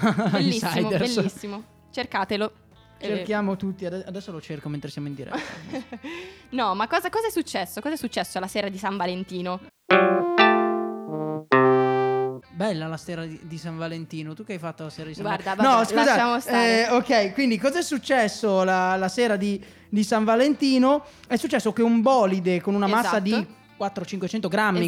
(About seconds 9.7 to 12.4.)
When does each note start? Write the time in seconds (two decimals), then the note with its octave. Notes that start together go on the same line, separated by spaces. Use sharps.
9.91 F#3 G3 F4
10.38 A3 G4 A5
11.08 D#3
11.52 C3 G4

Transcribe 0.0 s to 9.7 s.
sì. bellissimo, Insiders. bellissimo. Cercatelo. Cerchiamo tutti, ade- adesso lo cerco mentre siamo in diretta. no, ma cosa, cosa è successo? Cosa è successo la sera di San Valentino?